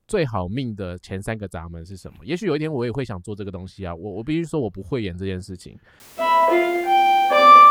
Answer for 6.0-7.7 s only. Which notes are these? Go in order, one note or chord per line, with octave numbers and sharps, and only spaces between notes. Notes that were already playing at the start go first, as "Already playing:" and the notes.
E5 B5
F4 F5
G5
D5 D6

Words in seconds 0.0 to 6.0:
最好命的前三个闸门是什么？也许有一天我也会想做这个东西啊。我我必须说，我不会演这件事情，